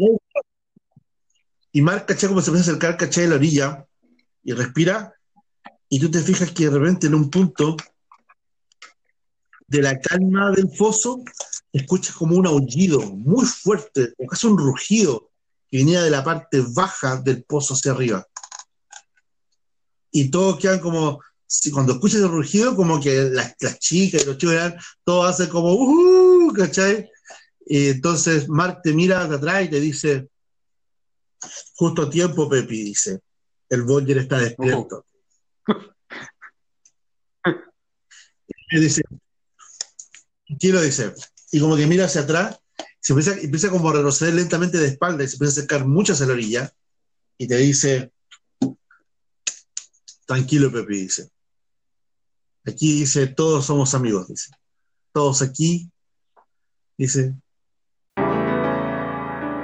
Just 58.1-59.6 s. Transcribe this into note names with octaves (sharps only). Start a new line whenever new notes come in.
E2 C#3 E3 G3
A3
B3
C#4
D4